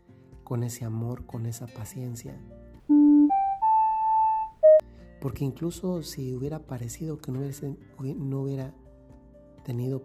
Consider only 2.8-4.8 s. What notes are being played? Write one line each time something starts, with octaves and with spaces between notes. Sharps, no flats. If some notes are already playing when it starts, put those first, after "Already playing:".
D4
G5
A5
D#5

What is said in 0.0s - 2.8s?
con ese amor, con esa paciencia,